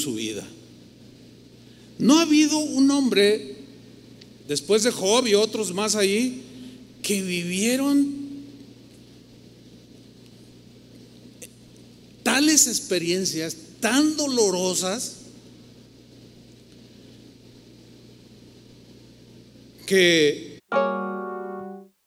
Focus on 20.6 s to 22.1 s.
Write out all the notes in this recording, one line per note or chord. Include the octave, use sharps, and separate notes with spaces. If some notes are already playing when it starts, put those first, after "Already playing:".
G3 A#3 F#4 G#4 C#5 C#6 D6 F6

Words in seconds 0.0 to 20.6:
su vida. No ha habido un hombre, después de Job y otros más ahí, que vivieron tales experiencias tan dolorosas que